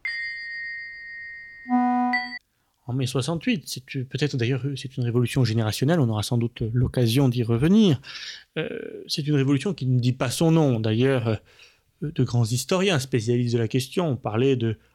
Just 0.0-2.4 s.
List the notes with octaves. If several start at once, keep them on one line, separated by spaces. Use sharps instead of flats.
A#6 C7
B3
B6